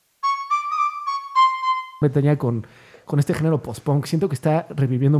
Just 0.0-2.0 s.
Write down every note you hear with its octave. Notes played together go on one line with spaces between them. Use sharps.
C#6
D6
D#6
D6
C#6
C6
C6